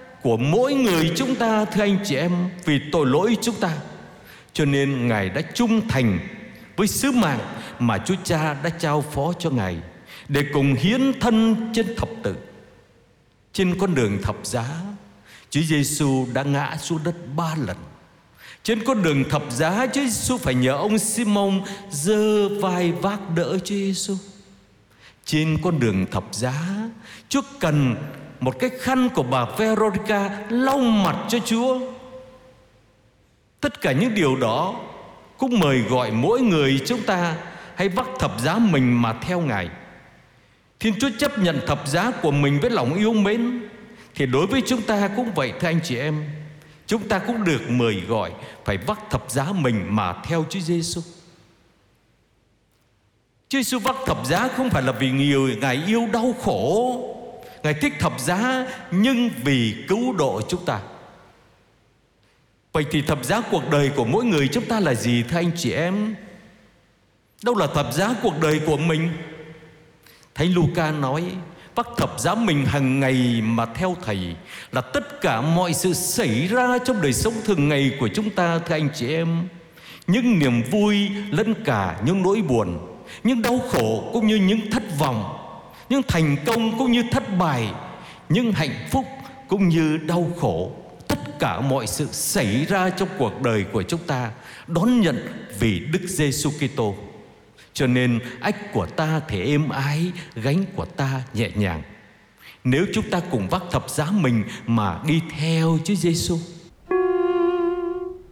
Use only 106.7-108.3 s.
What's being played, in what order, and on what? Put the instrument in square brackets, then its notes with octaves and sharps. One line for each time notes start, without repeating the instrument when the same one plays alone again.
[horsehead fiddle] F4 [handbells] F#4